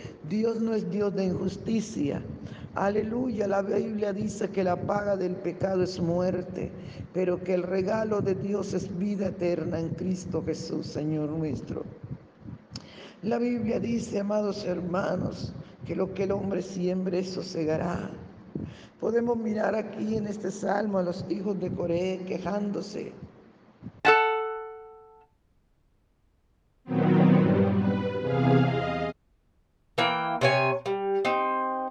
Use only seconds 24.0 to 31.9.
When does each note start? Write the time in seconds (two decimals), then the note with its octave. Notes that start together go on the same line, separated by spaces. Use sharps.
24.05 A4 F#5 A5
26.84 A#2 D#3 F#3 B3 C4
27.36 G2 G3
27.74 B4
28.20 E2 C3 G#4 F5
28.63 D#5 F5
29.98 E3 A#3 G5
30.41 C3 C#5 G#5
30.86 G3
31.25 C4 D#4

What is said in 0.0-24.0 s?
Dios no es Dios de injusticia. Aleluya, la Biblia dice que la paga del pecado es muerte, pero que el regalo de Dios es vida eterna en Cristo Jesús, Señor nuestro. La Biblia dice, amados hermanos, que lo que el hombre siembre, eso segará. Podemos mirar aquí en este salmo a los hijos de Coré quejándose